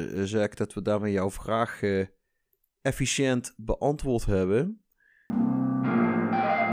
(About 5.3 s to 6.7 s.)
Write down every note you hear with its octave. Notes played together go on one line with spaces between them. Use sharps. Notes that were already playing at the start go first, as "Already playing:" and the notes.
Already playing: C3 G3 A#3
A2 F3 A#3
G5
D#5
F5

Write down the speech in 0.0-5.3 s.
Zack, dat we daarmee jouw vraag eh, efficiënt beantwoord hebben.